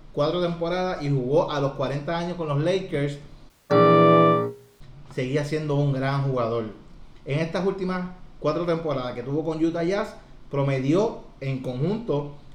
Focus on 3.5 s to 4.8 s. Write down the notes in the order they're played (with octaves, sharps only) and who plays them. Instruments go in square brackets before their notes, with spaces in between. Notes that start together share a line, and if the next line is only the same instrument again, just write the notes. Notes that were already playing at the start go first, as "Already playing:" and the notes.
[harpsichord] A#1 [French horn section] E3 [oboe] D5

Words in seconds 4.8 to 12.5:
seguía siendo un gran jugador. En estas últimas cuatro temporadas que tuvo con Utah Jazz, promedió en conjunto